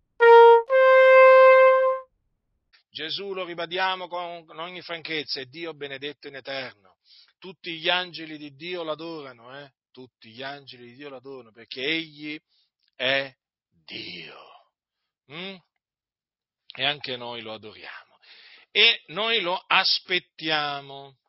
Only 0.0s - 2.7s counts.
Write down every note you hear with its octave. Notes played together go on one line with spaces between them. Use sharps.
A#4
C5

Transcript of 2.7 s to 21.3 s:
Gesù, lo ribadiamo con ogni franchezza, è Dio benedetto in eterno. Tutti gli angeli di Dio l'adorano, eh? Tutti gli angeli di Dio l'adorano, perché Egli è Dio. Mm? E anche noi lo adoriamo e noi lo aspettiamo.